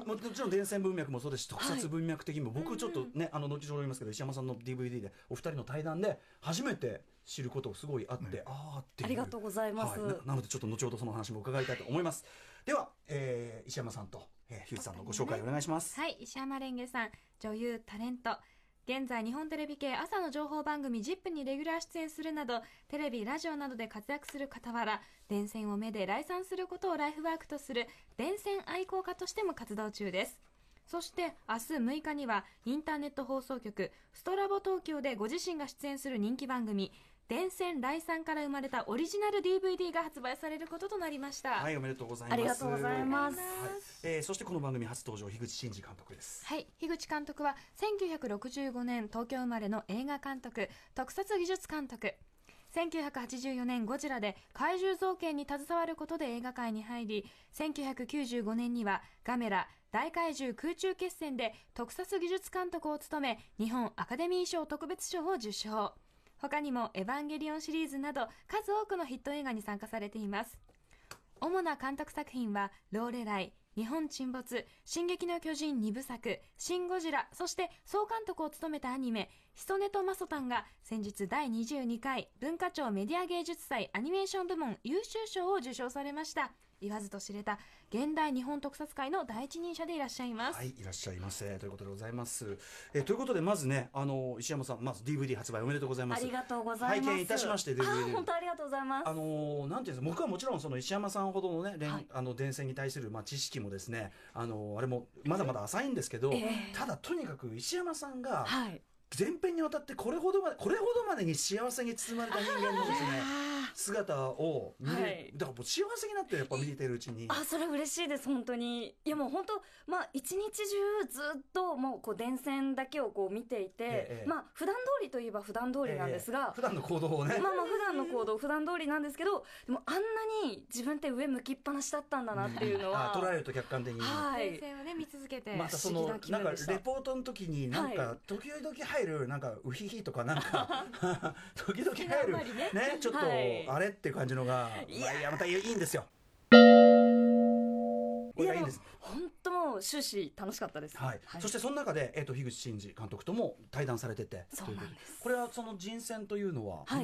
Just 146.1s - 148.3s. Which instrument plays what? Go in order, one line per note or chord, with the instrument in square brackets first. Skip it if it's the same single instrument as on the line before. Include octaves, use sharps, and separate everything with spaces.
[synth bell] A#3 B4 D5 F5